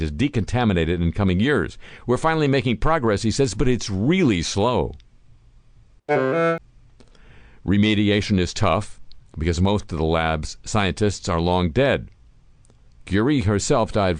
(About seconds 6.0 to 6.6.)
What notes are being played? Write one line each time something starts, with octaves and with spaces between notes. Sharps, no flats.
D3
C3
E3